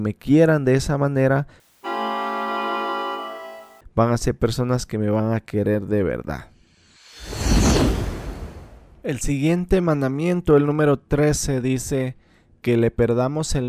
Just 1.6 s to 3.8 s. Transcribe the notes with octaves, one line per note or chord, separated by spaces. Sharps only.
A3 C#4 F4 G4 B5
E5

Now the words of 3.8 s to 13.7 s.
van a ser personas que me van a querer de verdad. El siguiente mandamiento, el número 13, dice que le perdamos el